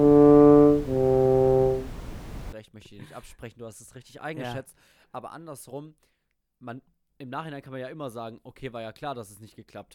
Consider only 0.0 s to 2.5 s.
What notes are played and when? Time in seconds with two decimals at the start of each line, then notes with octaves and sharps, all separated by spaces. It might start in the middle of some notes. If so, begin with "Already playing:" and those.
Already playing: D3
0.87 C3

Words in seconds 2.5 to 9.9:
recht, möchte ich dir nicht absprechen, du hast es richtig eingeschätzt, aber andersrum, man, im Nachhinein kann man ja immer sagen, okay, war ja klar, dass es nicht geklappt